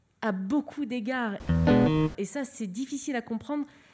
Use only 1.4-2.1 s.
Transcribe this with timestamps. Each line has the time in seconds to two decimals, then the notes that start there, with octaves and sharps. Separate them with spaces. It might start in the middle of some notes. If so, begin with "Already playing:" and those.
1.49 E2
1.67 B2 G#3 B3 D4
1.86 D#3